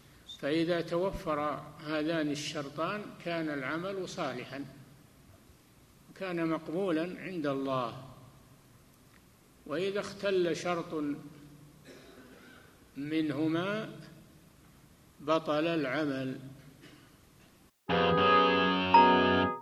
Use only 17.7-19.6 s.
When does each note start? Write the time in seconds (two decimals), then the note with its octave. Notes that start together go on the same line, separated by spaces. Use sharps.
17.90 F2 B3 G4 G#4
18.18 F#2 F#3
18.94 B2 B3 G#4 A#5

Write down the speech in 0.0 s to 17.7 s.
فإذا توفر هذان الشرطان كان العمل صالحا كان مقبولا عند الله. وإذا اختل شرط منهما بطل العمل.